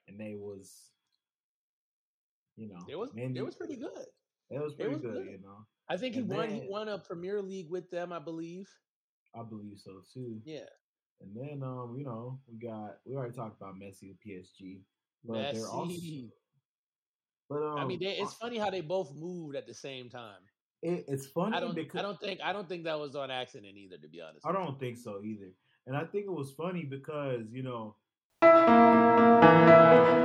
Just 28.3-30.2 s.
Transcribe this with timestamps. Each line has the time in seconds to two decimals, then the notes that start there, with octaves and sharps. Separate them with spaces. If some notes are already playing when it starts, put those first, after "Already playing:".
28.42 E4
28.67 A#3
28.93 A#3
29.17 A#3
29.42 E3
29.67 E4
29.92 B3